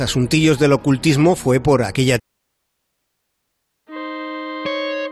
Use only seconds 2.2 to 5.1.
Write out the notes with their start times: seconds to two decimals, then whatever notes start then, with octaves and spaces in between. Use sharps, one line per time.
3.89 D#4 C5
4.66 C#5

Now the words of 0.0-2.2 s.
asuntillos del ocultismo fue por aquella